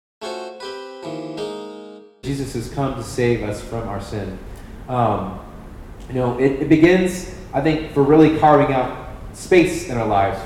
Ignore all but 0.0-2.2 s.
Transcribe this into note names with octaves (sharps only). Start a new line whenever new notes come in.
A3 C#4 F4 F#4 C5
C4 G4 B4
D#2 E3 F3
G#3 A#3 D#4 F5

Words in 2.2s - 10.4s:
Jesus has come to save us from our sin. Um, you know, it, it begins, I think, for really carving out space in our lives